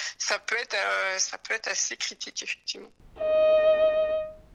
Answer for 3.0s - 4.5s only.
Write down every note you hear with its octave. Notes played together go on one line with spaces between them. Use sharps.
D#5